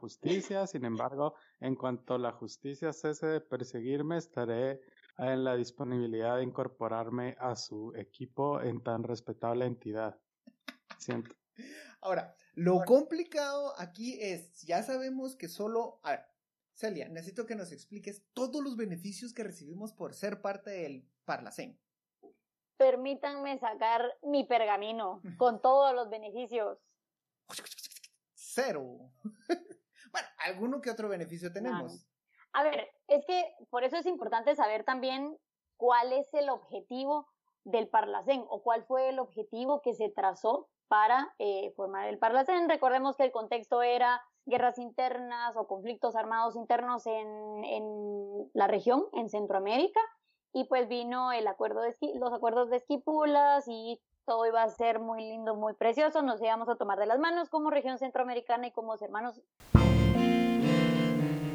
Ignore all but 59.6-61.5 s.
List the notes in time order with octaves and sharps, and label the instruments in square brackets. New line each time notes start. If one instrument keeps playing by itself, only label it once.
[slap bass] C#2 A2 [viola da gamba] F#2 F3 C5
[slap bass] A#3 [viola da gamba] C4 F4
[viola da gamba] D3 E3 C5
D3 D#3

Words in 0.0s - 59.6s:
justicia, sin embargo, en cuanto la justicia cese de perseguirme, estaré en la disponibilidad de incorporarme a su equipo en tan respetable entidad. Siento. Ahora, lo complicado aquí es, ya sabemos que solo, a ver, Celia, necesito que nos expliques todos los beneficios que recibimos por ser parte del Parlacén. Permítanme sacar mi pergamino con todos los beneficios. Cero. bueno, alguno que otro beneficio tenemos. A ver, es que por eso es importante saber también cuál es el objetivo del Parlacén o cuál fue el objetivo que se trazó para eh, formar el Parlacén. Recordemos que el contexto era guerras internas o conflictos armados internos en, en la región, en Centroamérica, y pues vino el acuerdo de los acuerdos de Esquipulas y todo iba a ser muy lindo, muy precioso, nos íbamos a tomar de las manos como región centroamericana y como hermanos,